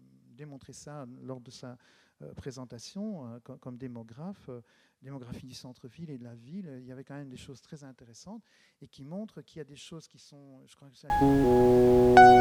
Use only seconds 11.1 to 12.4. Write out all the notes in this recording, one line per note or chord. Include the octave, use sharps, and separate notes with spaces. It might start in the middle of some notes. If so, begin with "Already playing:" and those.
Already playing: G#5
C#3
B2
F#5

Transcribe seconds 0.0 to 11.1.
démontré ça lors de sa euh, présentation euh, comme, démographe, euh, démographie du centre-ville et de la ville. Il y avait quand même des choses très intéressantes et qui montrent qu'il y a des choses qui sont, je crois que c'est à